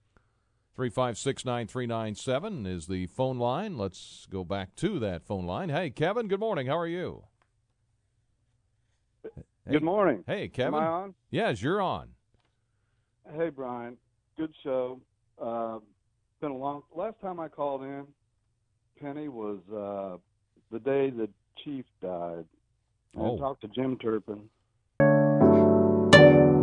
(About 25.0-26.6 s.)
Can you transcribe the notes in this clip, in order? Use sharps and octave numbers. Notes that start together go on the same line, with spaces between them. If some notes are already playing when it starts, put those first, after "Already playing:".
Already playing: D3 A3 D4 C#5
G2 F#3 A3 E4
E2 D3 F#3 D5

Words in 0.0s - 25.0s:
356 9397 is the phone line. Let's go back to that phone line. Hey, Kevin, good morning. How are you? Hey, good morning. Hey, Kevin. Am I on? Yes, you're on. Hey, Brian. Good show. Uh, been a long. Last time I called in, Penny was uh, the day the chief died. Oh. I talked to Jim Turpin,